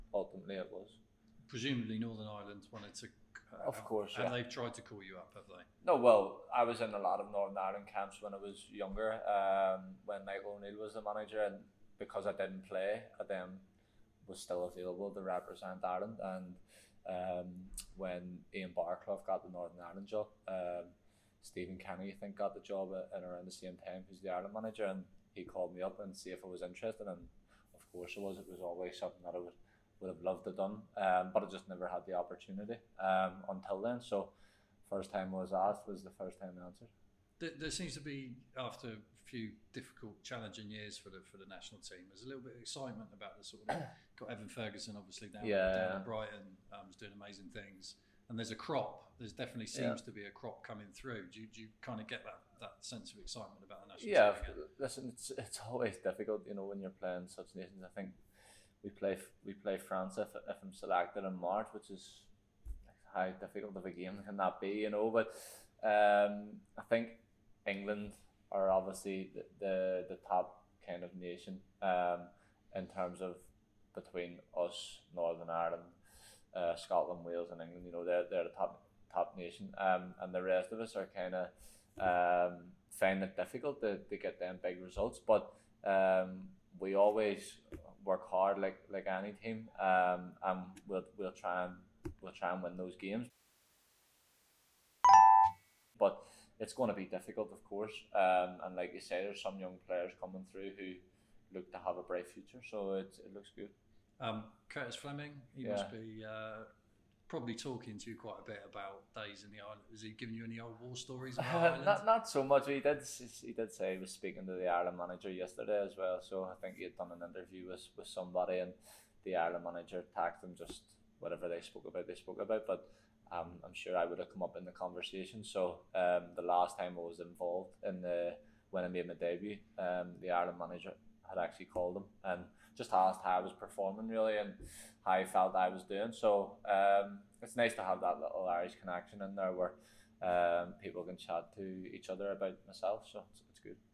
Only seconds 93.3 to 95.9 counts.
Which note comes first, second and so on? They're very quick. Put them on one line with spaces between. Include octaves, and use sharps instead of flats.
B5 G5 A5